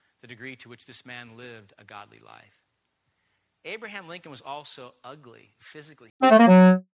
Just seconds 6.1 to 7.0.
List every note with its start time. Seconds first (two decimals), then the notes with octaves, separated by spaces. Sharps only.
6.23 C4
6.31 A3
6.39 A#3
6.48 F#3